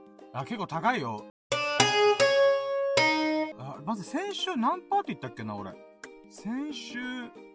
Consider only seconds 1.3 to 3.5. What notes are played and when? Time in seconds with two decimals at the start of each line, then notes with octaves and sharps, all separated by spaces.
1.52 D4
1.80 G#4
2.20 C#5
2.97 D#4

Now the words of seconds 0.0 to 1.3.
あ、結構高いよ。